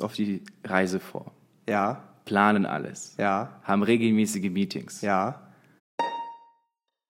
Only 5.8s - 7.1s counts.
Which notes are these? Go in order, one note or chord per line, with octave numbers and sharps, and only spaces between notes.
A#5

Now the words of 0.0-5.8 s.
auf die Reise vor. Ja. Planen alles. Ja. Haben regelmäßige Meetings. Ja.